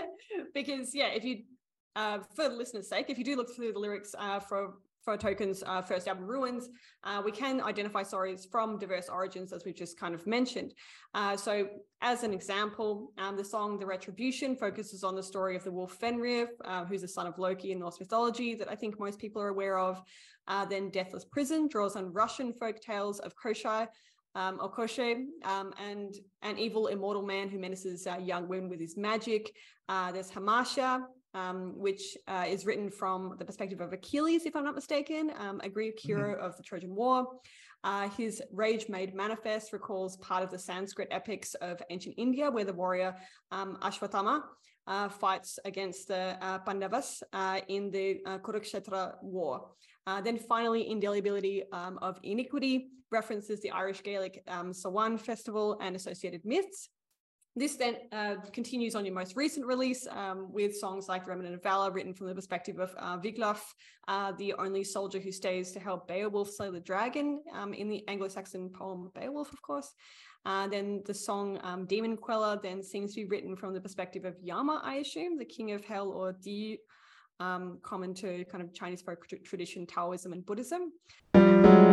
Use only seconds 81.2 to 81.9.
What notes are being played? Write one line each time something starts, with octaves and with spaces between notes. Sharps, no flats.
F3 G3
F#3 G#3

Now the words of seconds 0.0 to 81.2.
because yeah, if you, uh, for the listeners' sake, if you do look through the lyrics uh, for Foretoken's uh, first album, Ruins, uh, we can identify stories from diverse origins, as we've just kind of mentioned. Uh, so, as an example, um, the song The Retribution focuses on the story of the wolf Fenrir, uh, who's the son of Loki in Norse mythology, that I think most people are aware of. Uh, then, Deathless Prison draws on Russian folk tales of Koshai. Um, or Koshe, um, and an evil immortal man who menaces uh, young women with his magic. there's Hamasha, um, which uh, is written from the perspective of Achilles, if I'm not mistaken, um, a Greek hero mm-hmm. of the Trojan War. Uh, his rage made manifest recalls part of the Sanskrit epics of ancient India, where the warrior um, Ashwatthama uh, fights against the uh, Pandavas uh, in the uh, Kurukshetra war. Uh, then finally, indelibility um, of iniquity references the Irish Gaelic um, Samhain festival and associated myths. This then uh, continues on your most recent release um, with songs like Remnant of Valor, written from the perspective of uh, Wiglaf, uh, the only soldier who stays to help Beowulf slay the dragon um, in the Anglo Saxon poem Beowulf, of course. Uh, then the song um, Demon Queller then seems to be written from the perspective of Yama, I assume, the king of hell or Di, um, common to kind of Chinese folk tradition, Taoism, and Buddhism.